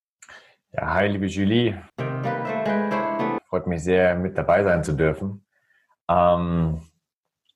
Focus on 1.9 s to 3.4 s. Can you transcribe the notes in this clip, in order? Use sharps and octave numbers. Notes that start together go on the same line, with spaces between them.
C3 D#3 G5
G3 A#3 B4
A3 C5 E5
G#3 B4 G5
D4 E4 C5 C#5
E3 G3 A3 B3